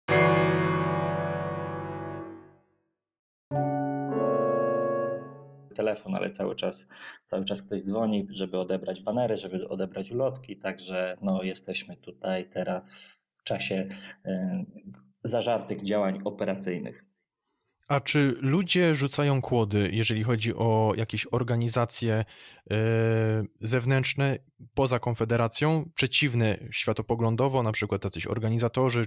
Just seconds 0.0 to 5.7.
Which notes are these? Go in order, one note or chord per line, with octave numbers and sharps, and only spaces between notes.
G1 E3 F#4 D5 C7
C#3 D4 F#5
A#2 A3 C4 C#5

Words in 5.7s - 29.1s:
telefon, ale cały czas, cały czas ktoś dzwoni, żeby odebrać banery, żeby odebrać ulotki, także no jesteśmy tutaj teraz w czasie e, zażartych działań operacyjnych. A czy ludzie rzucają kłody, jeżeli chodzi o jakieś organizacje yy, zewnętrzne poza Konfederacją, przeciwne światopoglądowo, na przykład tacyś organizatorzy